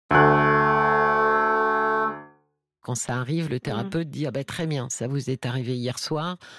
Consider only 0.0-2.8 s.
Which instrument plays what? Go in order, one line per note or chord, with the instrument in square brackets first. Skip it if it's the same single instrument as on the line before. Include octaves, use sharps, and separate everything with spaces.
[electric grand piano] D2 F#6 [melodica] A3